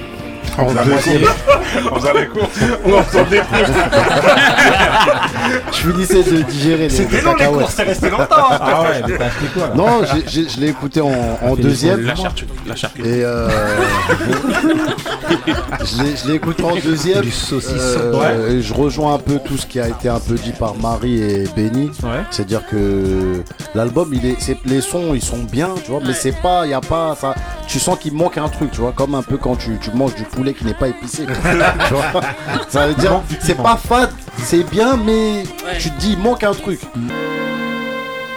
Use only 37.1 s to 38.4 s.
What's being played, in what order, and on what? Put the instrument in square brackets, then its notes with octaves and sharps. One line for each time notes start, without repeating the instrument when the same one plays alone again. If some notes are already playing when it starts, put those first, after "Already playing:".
Already playing: [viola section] D#3 A#3 C#4 C5